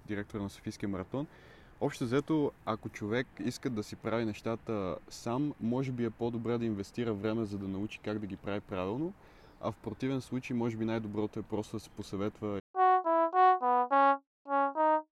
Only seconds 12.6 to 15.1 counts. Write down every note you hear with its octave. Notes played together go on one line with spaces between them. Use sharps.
F#4
E4
F#4
B3
C#4
C#4
D#4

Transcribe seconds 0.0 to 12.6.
директор на Софийския маратон, Общо взето, ако човек иска да си прави нещата сам, може би е по-добре да инвестира време, за да научи как да ги прави правилно, а в противен случай, може би най-доброто е просто да се посъветва